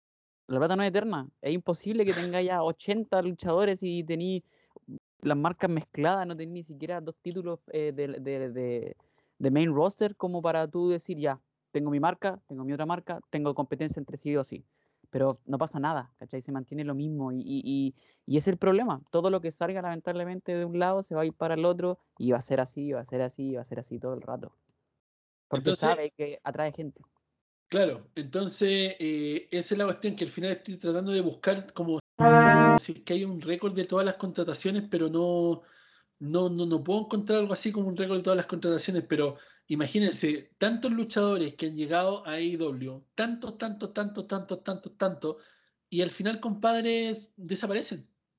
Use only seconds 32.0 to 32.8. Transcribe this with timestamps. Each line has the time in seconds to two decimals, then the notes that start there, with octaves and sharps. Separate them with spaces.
32.20 D#3 A#3
32.45 A3 D#4 G4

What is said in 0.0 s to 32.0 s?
la plata no es eterna. Es imposible que tenga ya 80 luchadores y tenéis las marcas mezcladas, no tenéis ni siquiera dos títulos eh, de, main roster como para tú decir, ya, tengo mi marca, tengo mi otra marca, tengo competencia entre sí o sí. Pero no pasa nada, ¿cachai? Se mantiene lo mismo y, y, y, es el problema. Todo lo que salga lamentablemente de un lado se va a ir para el otro y va a ser así, va a ser así, va a ser así todo el rato. Porque sabe que atrae gente. Claro, entonces eh, esa es la cuestión que al final estoy tratando de buscar como